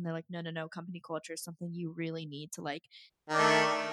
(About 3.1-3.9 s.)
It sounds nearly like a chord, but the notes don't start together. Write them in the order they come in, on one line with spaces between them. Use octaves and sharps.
D#3 D4 A3